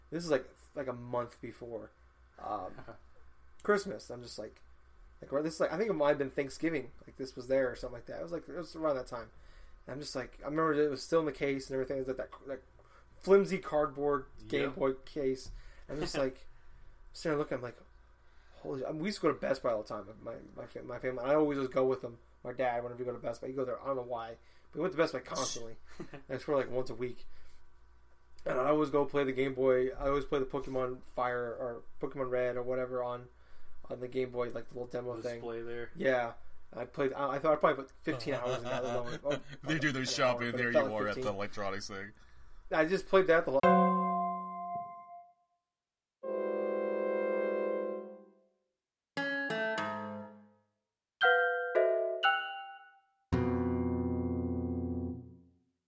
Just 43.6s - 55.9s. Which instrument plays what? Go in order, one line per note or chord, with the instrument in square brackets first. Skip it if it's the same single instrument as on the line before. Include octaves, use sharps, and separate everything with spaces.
[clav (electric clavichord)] F#3 [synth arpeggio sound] C5 [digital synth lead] F5 [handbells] C6
[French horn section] G3 G#3 E4 F#4 B4 C5
[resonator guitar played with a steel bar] C#4
A3
G#2
[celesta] B4 F5 F#5 F6 G6 G7
F#4 A4 C5 D#5 E5
G5 E6 F#6 F7 F#7
[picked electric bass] F2 B2